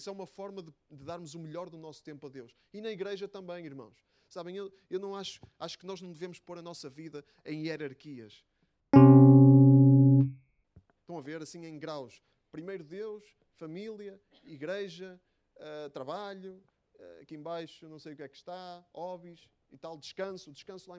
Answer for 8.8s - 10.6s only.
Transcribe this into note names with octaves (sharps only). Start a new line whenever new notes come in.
C3 C#4